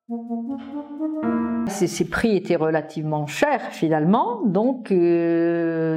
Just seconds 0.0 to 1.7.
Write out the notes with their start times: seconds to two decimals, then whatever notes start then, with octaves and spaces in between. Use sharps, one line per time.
0.09 A#3
0.28 A#3
0.47 C#4
0.72 D4
0.98 D#4
1.14 D#4
1.23 A#3 E4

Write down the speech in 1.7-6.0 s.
ses, prix étaient relativement chers finalement, donc euh,